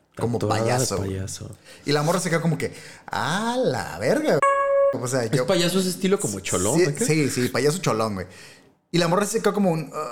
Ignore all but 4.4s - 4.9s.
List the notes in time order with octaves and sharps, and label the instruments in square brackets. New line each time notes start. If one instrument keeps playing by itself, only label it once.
[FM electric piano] C#5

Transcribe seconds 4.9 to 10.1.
O sea, Es yo. payaso ese estilo como cholón. Sí, sí, sí, payaso cholón, güey. Y la morra se quedó como un,